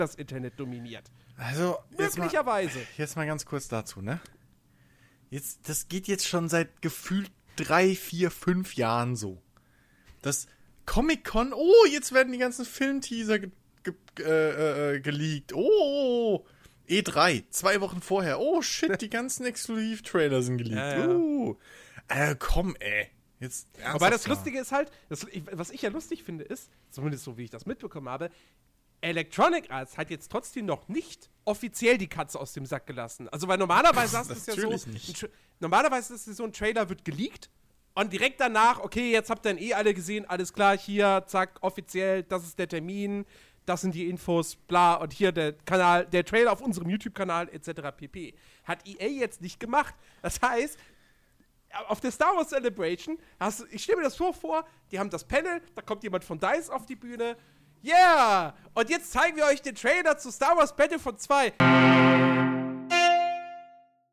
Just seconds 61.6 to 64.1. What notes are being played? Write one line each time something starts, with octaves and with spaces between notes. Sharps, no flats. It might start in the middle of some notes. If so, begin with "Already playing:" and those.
Already playing: C3 F3
F4 F5